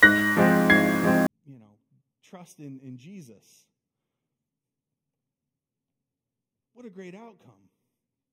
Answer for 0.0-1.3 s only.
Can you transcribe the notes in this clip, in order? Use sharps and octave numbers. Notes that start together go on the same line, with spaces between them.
G#2 F#6 A#6
F3 G#3 C4
G#2 G#6 C7
F3 G#3 C4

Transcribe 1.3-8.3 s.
you know, trust in, in Jesus. What a great outcome.